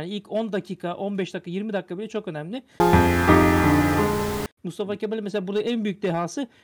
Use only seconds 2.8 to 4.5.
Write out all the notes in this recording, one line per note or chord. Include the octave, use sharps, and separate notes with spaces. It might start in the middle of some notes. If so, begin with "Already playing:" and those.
Already playing: F3 F4 G#4
F2
F2 D#4 G4
D3
G#3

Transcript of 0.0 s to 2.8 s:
Yani ilk 10 dakika, 15 dakika, 20 dakika bile çok önemli.